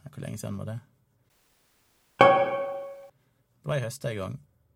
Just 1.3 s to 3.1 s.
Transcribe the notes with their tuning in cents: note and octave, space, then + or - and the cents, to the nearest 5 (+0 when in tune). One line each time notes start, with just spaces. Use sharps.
C#5 +0 G5 -15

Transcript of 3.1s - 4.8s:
Det var i høst en gang.